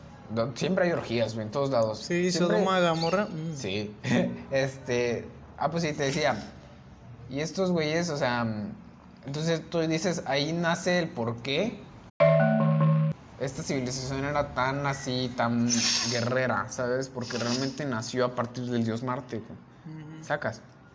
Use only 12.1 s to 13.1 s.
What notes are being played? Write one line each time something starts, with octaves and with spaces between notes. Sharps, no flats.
D#3 D5 E5
A3
D#3
D#3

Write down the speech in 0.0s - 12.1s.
Siempre hay orgías, en todos lados. Sí, Siempre- Sodoma, Gamorra. mm. Sí. este. Ah, pues sí, te decía. Y estos güeyes, o sea. Entonces tú dices, ahí nace el por qué